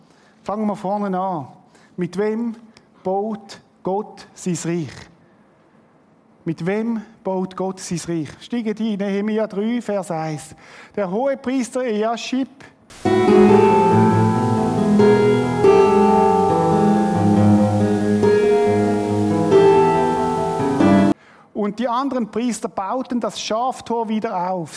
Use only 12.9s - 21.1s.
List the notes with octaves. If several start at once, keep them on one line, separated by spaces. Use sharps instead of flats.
A2 E4 F#4
G#3 F#4 G#4
A2 G4 A4
F3
A2
A2
B2
E2
G#3
B2 G#4 A#4
B2
E2
F#2 G4 A4
G#3
F#2
F#2
E3
G#3
F3
G#2
G#2
G#2
G#3
G#3
A#3 G#4 A#4
A#3
G#2
A#3
G#2
E3
E3 G4 A4
E2
E2
E2
E2
C#3
G2 D4 E4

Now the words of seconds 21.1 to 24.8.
und die anderen Priester bauten das Schaftor wieder auf.